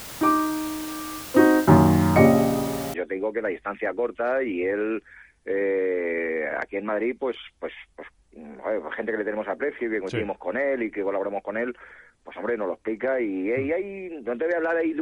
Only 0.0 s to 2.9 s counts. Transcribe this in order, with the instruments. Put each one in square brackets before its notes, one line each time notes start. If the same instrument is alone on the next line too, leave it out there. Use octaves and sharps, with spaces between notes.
[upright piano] D#4 D6
C4 D#4 F#4
F#2 A#2 D#3
A#1 C#3 G4 D#5 C#7